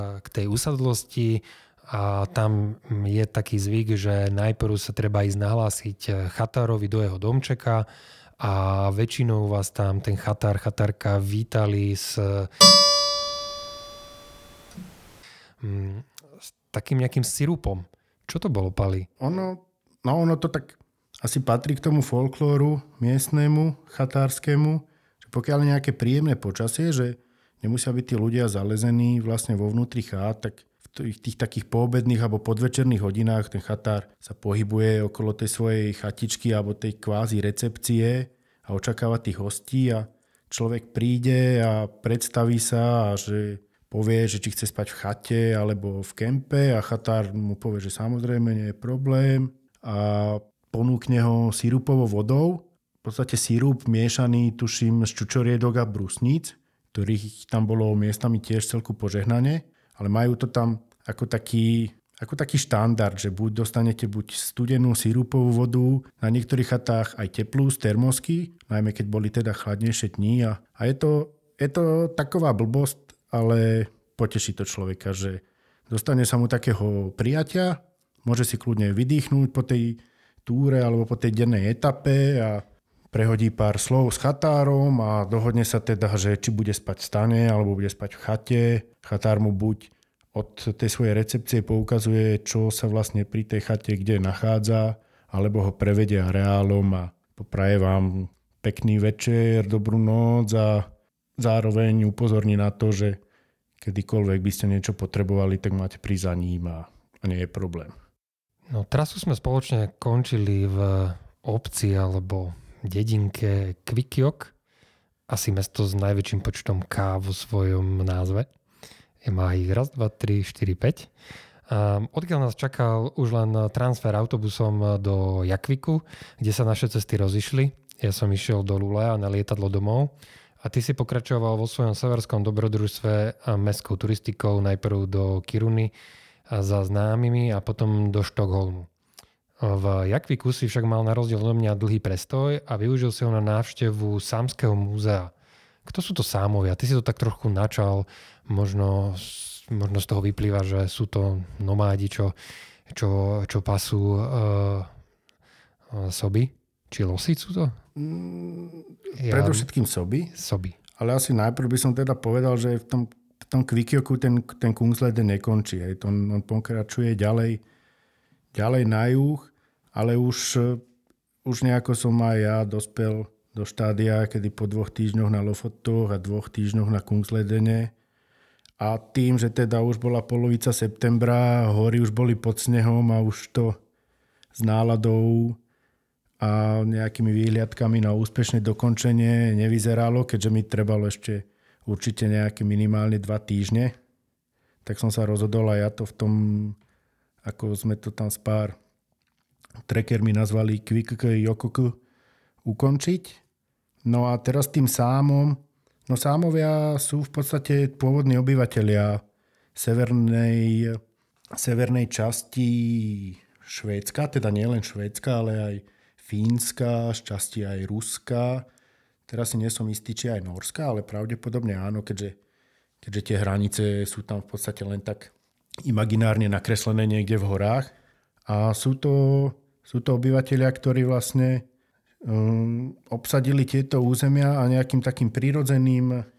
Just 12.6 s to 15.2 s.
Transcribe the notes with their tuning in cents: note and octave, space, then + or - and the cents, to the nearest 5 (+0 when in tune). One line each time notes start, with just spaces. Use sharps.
D5 -30 B5 +0